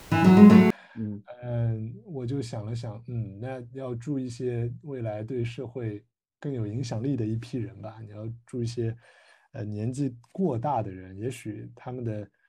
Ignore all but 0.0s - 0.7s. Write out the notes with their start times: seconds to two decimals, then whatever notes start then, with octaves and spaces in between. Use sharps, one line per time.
0.12 E3
0.24 F#3
0.37 G#3
0.50 F#3 A3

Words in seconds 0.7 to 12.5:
嗯嗯，我就想了想，嗯，那要助一些未来对社会更有影响力的一批人吧，你要助一些。呃，年纪过大的人，也许他们的